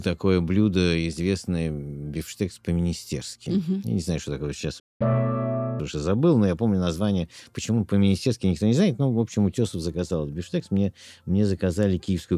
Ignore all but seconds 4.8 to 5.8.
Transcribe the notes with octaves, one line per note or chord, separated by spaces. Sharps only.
B2 A3 C#5 D5 E5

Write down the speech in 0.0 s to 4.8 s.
такое блюдо известное бифштекс по-министерски. Мгм. Я не знаю, что такое, сейчас